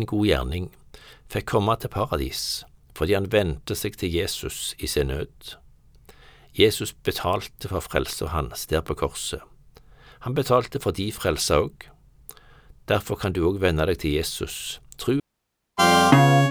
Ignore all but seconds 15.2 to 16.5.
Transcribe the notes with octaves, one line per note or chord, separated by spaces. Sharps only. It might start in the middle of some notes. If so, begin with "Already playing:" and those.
F2 G3 G4 F5 C6
C#3 B3 F4 C#5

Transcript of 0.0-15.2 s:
god gjerning, fikk komme til paradis fordi han vendte seg til Jesus i sin nød. Jesus betalte for frelsa hans der på korset. Han betalte for de frelsa òg. Derfor kan du òg vende deg til Jesus, tro